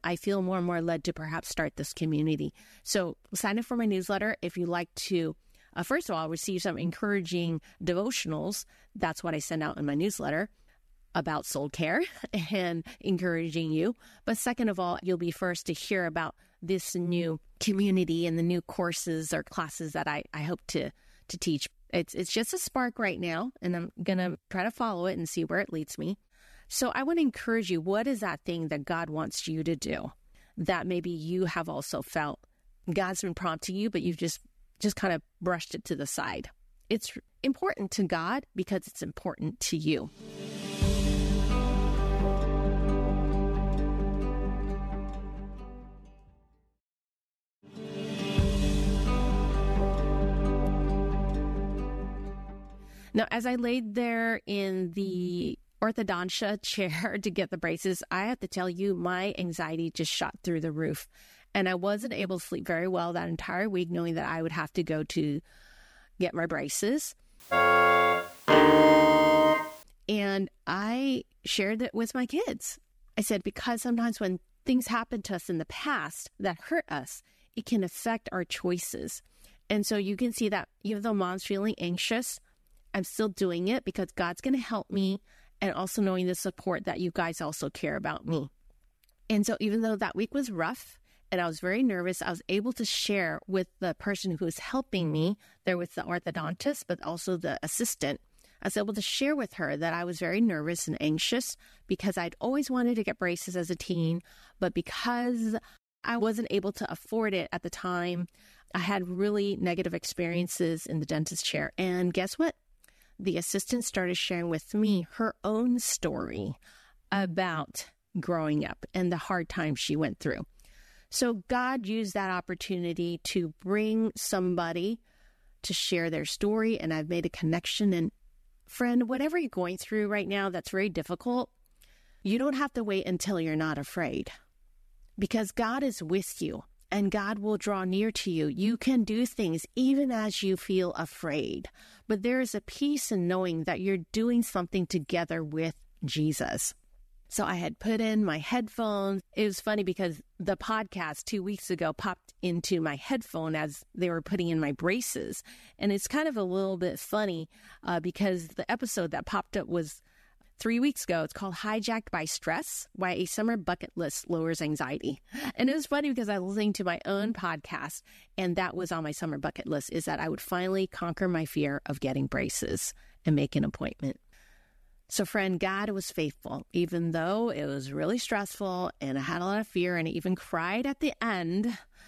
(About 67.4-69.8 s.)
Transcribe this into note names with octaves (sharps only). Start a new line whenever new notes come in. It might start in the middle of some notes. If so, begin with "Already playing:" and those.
F2 C#5 F5
D#2 D3 D#3 D#4 C6